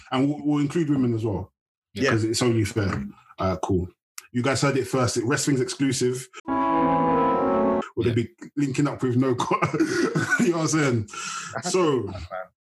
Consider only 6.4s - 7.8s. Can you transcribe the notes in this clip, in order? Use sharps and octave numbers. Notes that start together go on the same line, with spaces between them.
C#4 E4
E3
C4
E4
B3
A#3 C4
F#3
C#4
A3